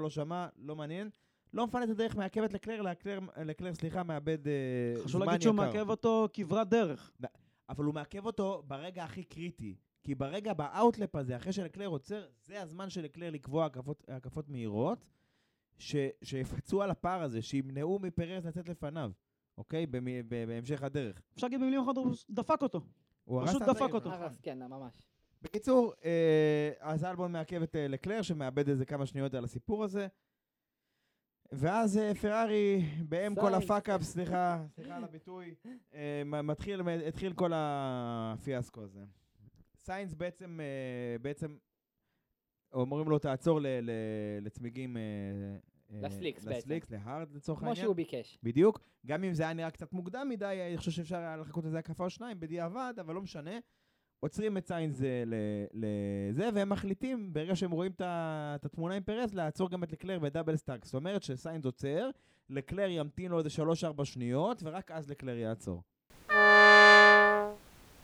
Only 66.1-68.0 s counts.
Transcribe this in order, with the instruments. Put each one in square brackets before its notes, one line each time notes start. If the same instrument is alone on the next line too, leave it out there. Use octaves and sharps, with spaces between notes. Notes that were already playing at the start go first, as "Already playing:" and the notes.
[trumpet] G#3 [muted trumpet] D5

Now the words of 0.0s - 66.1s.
לא שמע, לא מעניין. לא מפנה את הדרך, מעכב את לקלר, לקלר, לקלר סליחה, מאבד אה, זמן יקר. חשוב להגיד שהוא מעכב אותו כברת דרך. אבל הוא מעכב אותו ברגע הכי קריטי. כי ברגע, באאוטלפ הזה, אחרי שלקלר עוצר, זה הזמן של לקלר לקבוע הקפות, הקפות מהירות, ש, שיפצו על הפער הזה, שימנעו מפרז לצאת לפניו, אוקיי? במ, ב, בהמשך הדרך. אפשר להגיד במילים אחרות, הוא דפק אותו. הוא פשוט הרס את דפק אותו. הרס, כן, ממש. בקיצור, אה, אז אלבון מעכב את אה, לקלר, שמאבד איזה כמה שניות על הסיפור הזה. ואז אה, פרארי, באם כל. ה fuck-up, סליחה, סליחה על הביטוי, אה, מתחיל, התחיל כל הפיאסקו הזה. סיינס בעצם, אה, בעצם, אומרים לו תעצור לצמיגים... ל slicks בעצם. ל slicks, ל hard לצורך כמו העניין. שהוא ביקש. בדיוק. גם אם זה היה נראה קצת מוקדם מדי, אני חושב שאפשר היה לחכות איזה הקפה או שניים בדיעבד, אבל לא משנה. עוצרים את סיינס לזה, והם מחליטים, ברגע שהם רואים את התמונה עם פרז, לעצור גם את לקלר ב double stack. זאת אומרת שסיינס עוצר, לקלר ימתין לו איזה 3-4 שניות, ורק אז לקלר יעצור.